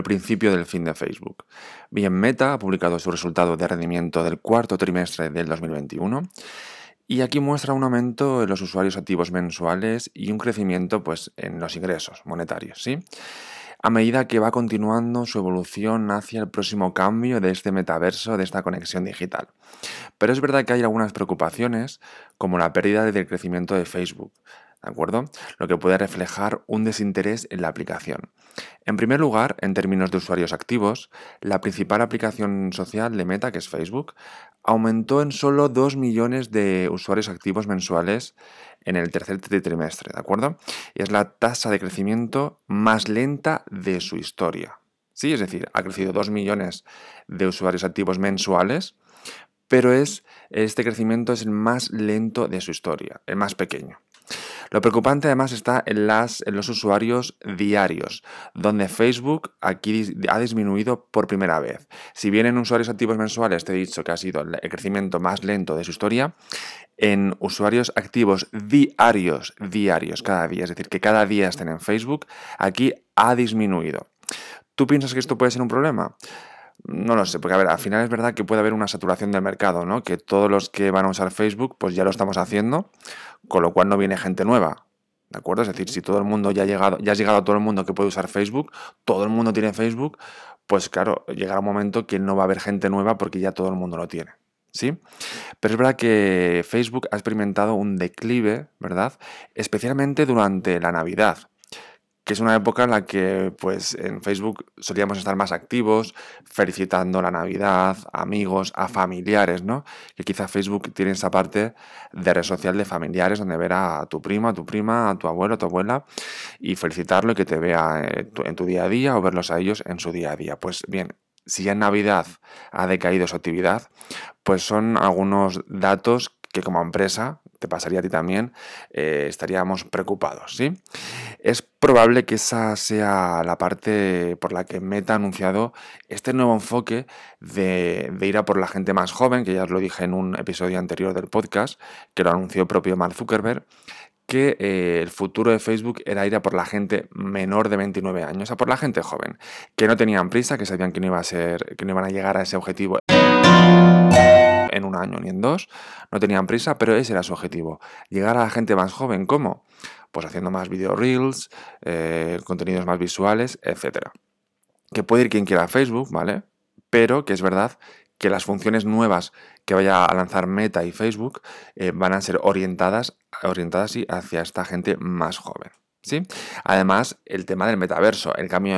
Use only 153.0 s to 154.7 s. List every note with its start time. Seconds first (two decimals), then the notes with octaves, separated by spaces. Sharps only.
153.09 F#3 B3 D#4
153.43 F3 F4 D5
154.11 D#5 F#5 A5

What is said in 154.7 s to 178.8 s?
en un año ni en dos, no tenían prisa, pero ese era su objetivo, llegar a la gente más joven, ¿cómo? Pues haciendo más video reels, eh, contenidos más visuales, etc. Que puede ir quien quiera a Facebook, ¿vale? Pero que es verdad que las funciones nuevas que vaya a lanzar Meta y Facebook eh, van a ser orientadas, orientadas hacia esta gente más joven. ¿Sí? Además, el tema del metaverso, el cambio